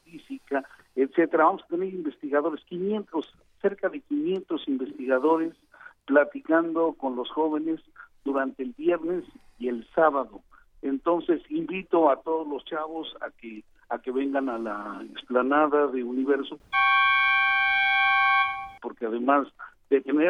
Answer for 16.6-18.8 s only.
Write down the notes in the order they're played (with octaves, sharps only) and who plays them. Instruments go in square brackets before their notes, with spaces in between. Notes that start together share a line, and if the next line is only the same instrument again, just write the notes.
[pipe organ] G5 C#6